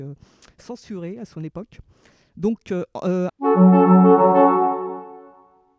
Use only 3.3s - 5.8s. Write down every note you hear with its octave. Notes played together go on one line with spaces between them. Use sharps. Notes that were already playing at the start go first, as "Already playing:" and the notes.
C#4 F#4 A4
F#3
C#4 F#4 A4
F#3
C#4 F#4 A4
F#3
C#4 F#4 A4